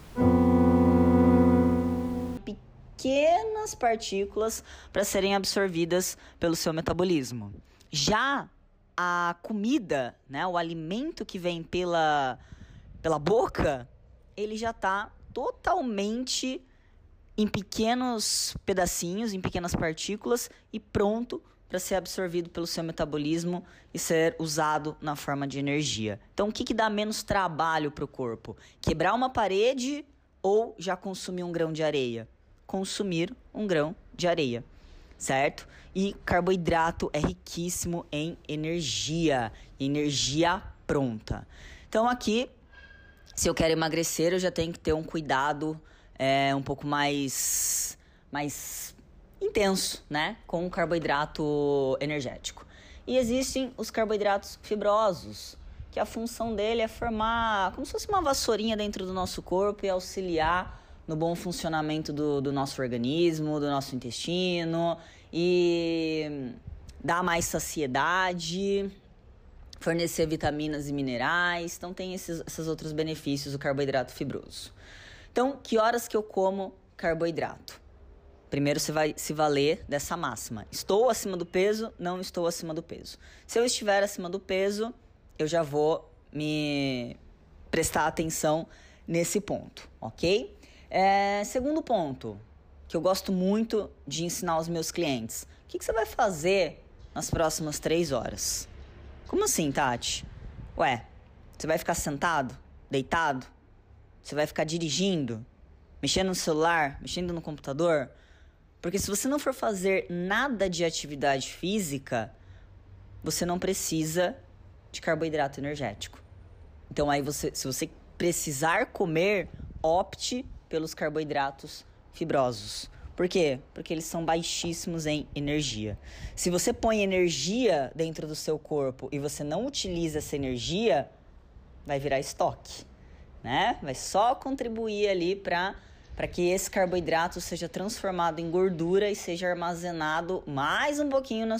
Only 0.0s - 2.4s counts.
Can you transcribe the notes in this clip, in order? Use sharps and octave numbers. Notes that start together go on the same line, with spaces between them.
F2 B3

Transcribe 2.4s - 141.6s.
pequenas partículas para serem absorvidas pelo seu metabolismo. Já a comida, né, o alimento que vem pela, pela boca, ele já está totalmente em pequenos pedacinhos, em pequenas partículas e pronto para ser absorvido pelo seu metabolismo e ser usado na forma de energia. Então, o que, que dá menos trabalho para o corpo? Quebrar uma parede ou já consumir um grão de areia? Consumir um grão de areia, certo? E carboidrato é riquíssimo em energia, energia pronta. Então, aqui, se eu quero emagrecer, eu já tenho que ter um cuidado é, um pouco mais, mais intenso, né? Com carboidrato energético. E existem os carboidratos fibrosos, que a função dele é formar como se fosse uma vassourinha dentro do nosso corpo e auxiliar no bom funcionamento do, do nosso organismo, do nosso intestino e dar mais saciedade, fornecer vitaminas e minerais. Então tem esses, esses outros benefícios do carboidrato fibroso. Então, que horas que eu como carboidrato? Primeiro você vai se valer dessa máxima. Estou acima do peso, não estou acima do peso. Se eu estiver acima do peso, eu já vou me prestar atenção nesse ponto, ok? É, segundo ponto, que eu gosto muito de ensinar aos meus clientes. O que, que você vai fazer nas próximas três horas? Como assim, Tati? Ué, você vai ficar sentado? Deitado? Você vai ficar dirigindo? Mexendo no celular? Mexendo no computador? Porque se você não for fazer nada de atividade física, você não precisa de carboidrato energético. Então aí você, se você precisar comer, opte pelos carboidratos fibrosos. Por quê? Porque eles são baixíssimos em energia. Se você põe energia dentro do seu corpo e você não utiliza essa energia, vai virar estoque, né? Vai só contribuir ali para para que esse carboidrato seja transformado em gordura e seja armazenado mais um pouquinho na